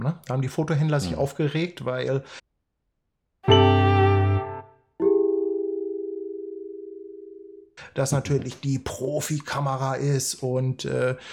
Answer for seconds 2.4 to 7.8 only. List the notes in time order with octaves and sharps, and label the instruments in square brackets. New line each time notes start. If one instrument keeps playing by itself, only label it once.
[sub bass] G2 [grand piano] C3 A4 F#7 [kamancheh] G4
[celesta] E4 G4 G#4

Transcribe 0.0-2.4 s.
Ne? Da haben die Fotohändler sich mhm. aufgeregt, weil